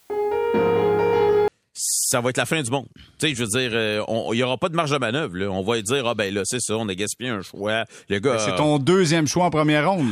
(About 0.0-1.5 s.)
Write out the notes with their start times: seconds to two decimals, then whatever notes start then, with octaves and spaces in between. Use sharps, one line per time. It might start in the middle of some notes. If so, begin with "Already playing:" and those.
0.10 G#4
0.31 A#4
0.54 G#2 F3 G#3 A#4
0.76 G#4
0.99 A#4
1.13 G#4
1.28 G#4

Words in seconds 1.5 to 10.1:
ça va être la fin du monde. Tu sais, je veux dire, euh, il y aura pas de marge de manœuvre. Là. On va dire, ah ben là, c'est ça, on a gaspillé un choix. Le gars. C'est ton deuxième choix en première ronde.